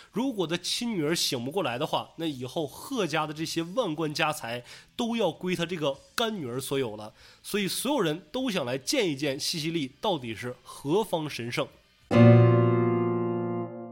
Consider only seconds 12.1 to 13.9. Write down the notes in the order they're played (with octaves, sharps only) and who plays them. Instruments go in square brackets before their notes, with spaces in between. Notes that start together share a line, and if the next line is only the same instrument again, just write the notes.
[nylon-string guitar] A#2 F3 B3 F#4